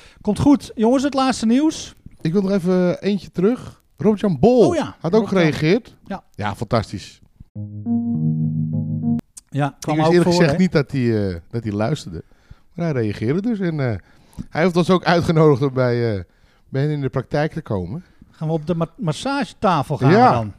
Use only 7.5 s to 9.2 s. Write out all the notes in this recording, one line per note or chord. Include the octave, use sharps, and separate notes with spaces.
G#2
A#3
D#3
G#2
G#2
A#3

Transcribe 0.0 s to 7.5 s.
Komt goed. Jongens, het laatste nieuws. Ik wil nog even eentje terug. Robert-Jan Bol Oh ja, had ook gereageerd. Ja. Ja, fantastisch.